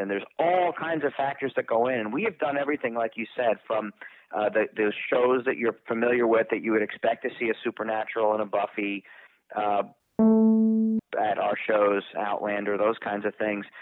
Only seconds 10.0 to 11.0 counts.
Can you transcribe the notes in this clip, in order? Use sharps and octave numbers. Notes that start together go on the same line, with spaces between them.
A3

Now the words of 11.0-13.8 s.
at our shows, Outlander, those kinds of things,